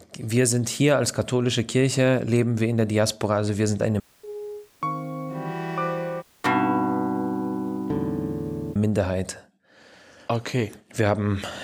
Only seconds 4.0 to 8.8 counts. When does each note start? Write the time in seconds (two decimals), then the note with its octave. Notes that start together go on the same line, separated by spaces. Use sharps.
4.24 G#4
4.83 D#3 C4 F5 C#6
5.32 E3 G3 F#4
5.78 C5 D6 F#6
6.44 G2 B2 G3 C4 D#4
7.90 E2 A2 D3